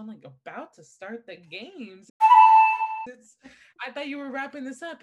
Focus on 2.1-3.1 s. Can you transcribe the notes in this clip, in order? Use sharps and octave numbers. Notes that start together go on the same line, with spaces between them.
A5
B5
A5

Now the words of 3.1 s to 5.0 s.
It's, I thought you were wrapping this up.